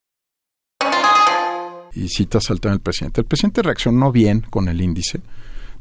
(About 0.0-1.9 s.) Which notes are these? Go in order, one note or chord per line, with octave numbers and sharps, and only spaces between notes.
C#4
F4
G#4
G#4
F3